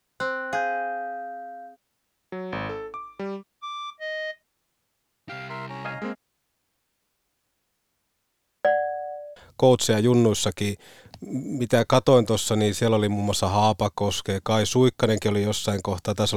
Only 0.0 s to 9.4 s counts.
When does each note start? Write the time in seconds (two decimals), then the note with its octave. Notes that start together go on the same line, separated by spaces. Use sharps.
0.20 C4 F#6
0.53 G#4 F5 G6
2.32 F#3
2.52 G#1
2.69 A4
2.94 D6
3.19 G3
3.62 D6
4.00 D#5
5.29 C2 G4 F5
5.50 A#4 E5 C6
5.69 C#4 A#5
5.85 D#5 F5 G#5
6.02 G#3 A#3 C4
8.65 D5 F#5